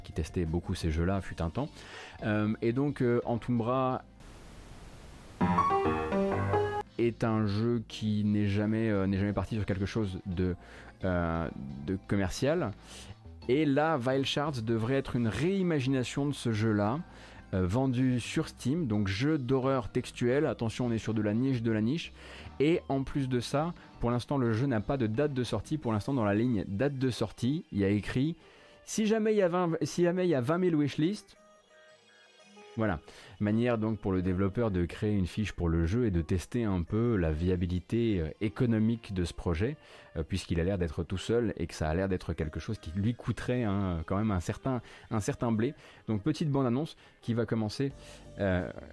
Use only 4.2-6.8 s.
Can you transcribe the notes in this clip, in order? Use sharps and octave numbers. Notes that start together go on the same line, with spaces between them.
F2
C#6
G4
D#2
G3
G1
G#4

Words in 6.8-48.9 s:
est un jeu qui n'est jamais, euh, n'est jamais parti sur quelque chose de, euh, commercial. Et là, Vile Shards devrait être une réimagination de ce jeu-là, euh, vendu sur Steam, donc jeu d'horreur textuel. Attention, on est sur de la niche de la niche. Et en plus de ça, pour l'instant, le jeu n'a pas de date de sortie. Pour l'instant, dans la ligne date de sortie, il y a écrit si jamais il y a 20, si jamais il y a 20 000 wishlists, voilà, manière donc pour le développeur de créer une fiche pour le jeu et de tester un peu la viabilité euh, économique de ce projet, euh, puisqu'il a l'air d'être tout seul et que ça a l'air d'être quelque chose qui lui coûterait hein, quand même un certain, blé. Donc petite bande annonce qui va commencer, euh,